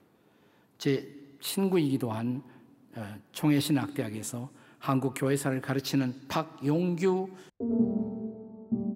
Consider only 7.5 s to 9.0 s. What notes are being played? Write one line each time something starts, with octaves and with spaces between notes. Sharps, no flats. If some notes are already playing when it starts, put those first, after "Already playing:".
A#3
A3
G3
A3
G3